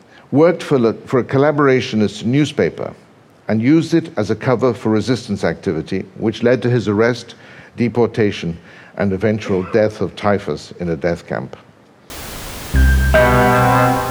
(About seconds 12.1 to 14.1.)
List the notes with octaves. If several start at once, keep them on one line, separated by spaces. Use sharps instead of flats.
C2 G6
B2 G3 B3 D#5 G6
C4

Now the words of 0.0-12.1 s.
worked for, for a collaborationist newspaper and used it as a cover for resistance activity, which led to his arrest, deportation, and eventual death of typhus in a death camp.